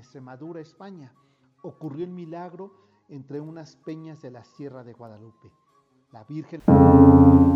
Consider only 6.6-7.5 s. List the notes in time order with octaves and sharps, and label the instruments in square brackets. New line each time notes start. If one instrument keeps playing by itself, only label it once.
[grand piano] F2 C#3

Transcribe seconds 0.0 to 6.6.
Extremadura, España. Ocurrió el milagro entre unas peñas de la Sierra de Guadalupe. La Virgen